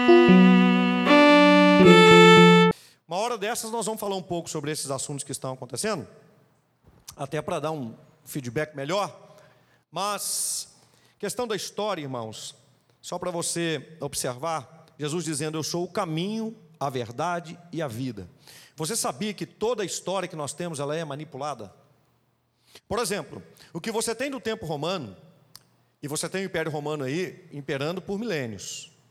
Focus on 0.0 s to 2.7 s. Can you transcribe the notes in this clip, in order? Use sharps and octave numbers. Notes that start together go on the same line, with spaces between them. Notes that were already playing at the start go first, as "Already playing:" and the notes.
Already playing: B3
F4
F#3
D4
F#3
F3 A4
F3
F3